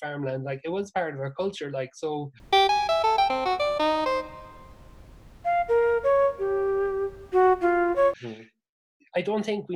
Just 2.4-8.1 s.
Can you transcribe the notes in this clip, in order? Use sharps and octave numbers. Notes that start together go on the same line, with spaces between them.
G4
G#5
E5
A4
G5
C4
F#4
D5
D#4
C5
F5
A#4
C#5
G4
F#4
F4
C#5